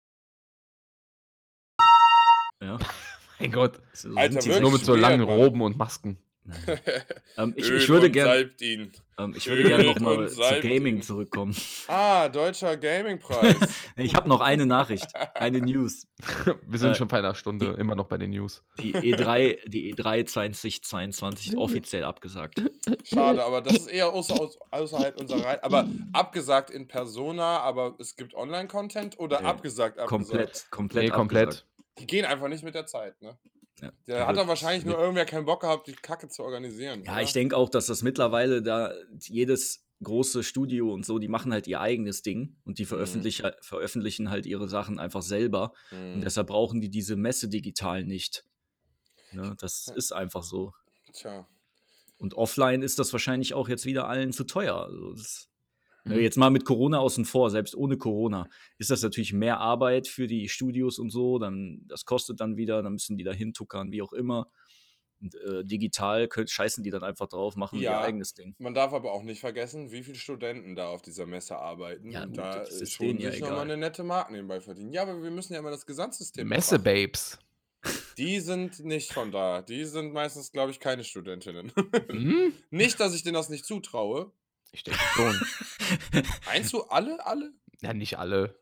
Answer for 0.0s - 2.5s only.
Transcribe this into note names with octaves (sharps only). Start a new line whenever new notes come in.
A#5 E6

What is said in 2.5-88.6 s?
Ja. Mein Gott. So Alter, wirklich? Nur mit so langen Mann. Roben und Masken. Ähm, ich, ich würde gerne ähm, ich würde gerne noch mal und zu Gaming ihn. zurückkommen. Ah, deutscher Gaming-Preis. Ich habe noch eine Nachricht, eine News. Wir sind Äh, schon bei einer Stunde immer noch bei den News. Die E E3, die E3 2022 ist offiziell abgesagt. Schade, aber das ist eher außer, außerhalb unserer Reihe. Aber abgesagt in Persona, aber es gibt Online-Content oder Ja, abgesagt, abgesagt? Komplett, komplett. Nee, komplett. abgesagt. Die gehen einfach nicht mit der Zeit, ne? Ja. Der hat doch wahrscheinlich nur irgendwer keinen Bock gehabt, die Kacke zu organisieren. Ja, oder? ich denke auch, dass das mittlerweile da jedes große Studio und so, die machen halt ihr eigenes Ding und die veröffentlichen, veröffentlichen halt ihre Sachen einfach selber. Hm. Und deshalb brauchen die diese Messe digital nicht. Ne, das ist einfach so. Tja. Und offline ist das wahrscheinlich auch jetzt wieder allen zu teuer. Also das, Mhm. Jetzt mal mit Corona außen vor, selbst ohne Corona, ist das natürlich mehr Arbeit für die Studios und so. Dann, das kostet dann wieder, dann müssen die da hintuckern, wie auch immer. Und äh, digital könnt, scheißen die dann einfach drauf, machen Ja. ihr eigenes Ding. Man darf aber auch nicht vergessen, wie viele Studenten da auf dieser Messe arbeiten. Ja, und gut, da das ist schon ja sich nochmal eine nette Mark nebenbei verdienen. Ja, aber wir müssen ja immer das Gesamtsystem. Messe-Babes. Die sind nicht von da. Die sind meistens, glaube ich, keine Studentinnen. Hm? nicht, dass ich denen das nicht zutraue. Ich denke schon. Meinst du alle, alle? Ja, nicht alle.